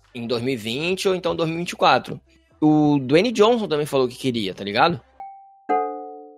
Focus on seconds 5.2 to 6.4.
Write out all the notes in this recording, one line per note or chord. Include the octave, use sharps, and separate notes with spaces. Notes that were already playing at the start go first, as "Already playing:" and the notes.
Already playing: G5
D4 A4 C5 F#5